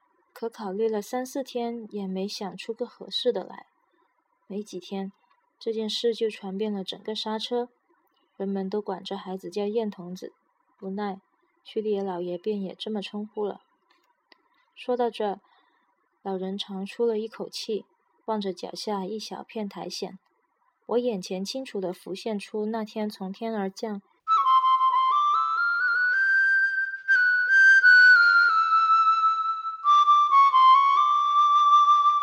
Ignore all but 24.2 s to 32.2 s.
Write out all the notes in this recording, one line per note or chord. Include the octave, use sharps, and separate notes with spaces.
E6
C#6
C6
C6
C6
B5
C6
D6
E6
F6
F#6
F6
F#6
G6
G6
F#6
G6
F#6
F6
E6
D6
D6
C#6
C6
C#6
D6